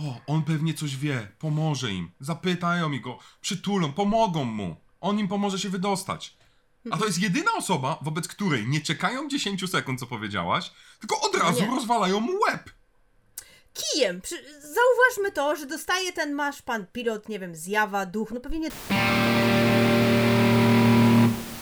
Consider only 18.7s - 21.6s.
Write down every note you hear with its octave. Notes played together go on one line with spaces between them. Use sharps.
A#2 G3